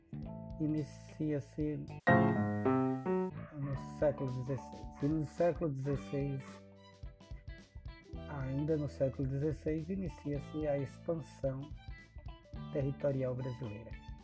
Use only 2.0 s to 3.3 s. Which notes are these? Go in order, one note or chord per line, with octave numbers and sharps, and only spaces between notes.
A2 C#3 F3 C5 F5 A#6
G#2
C3
F#3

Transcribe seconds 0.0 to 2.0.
inicia-se